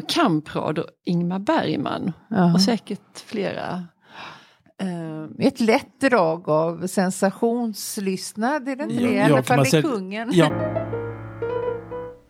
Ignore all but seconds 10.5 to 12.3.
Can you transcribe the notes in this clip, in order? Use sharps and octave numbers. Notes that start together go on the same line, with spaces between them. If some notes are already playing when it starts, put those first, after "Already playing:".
Already playing: A#1 A2 F3
D#5
E5
A#4
A#4
B4
A#4
B4
A#4
B4